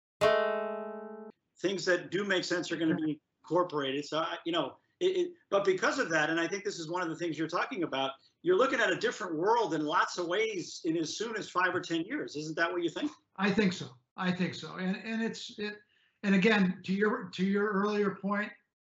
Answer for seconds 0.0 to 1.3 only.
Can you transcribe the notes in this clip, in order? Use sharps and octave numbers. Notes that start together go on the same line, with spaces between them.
G#3 A3